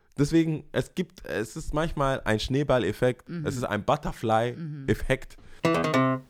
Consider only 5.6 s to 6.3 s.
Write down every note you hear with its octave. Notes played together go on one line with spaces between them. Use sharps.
E3
E2
D#3
C3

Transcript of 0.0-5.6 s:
deswegen, es gibt, es ist manchmal ein Schneeball-Effekt, Mhm. es ist ein Butterfly-Effekt,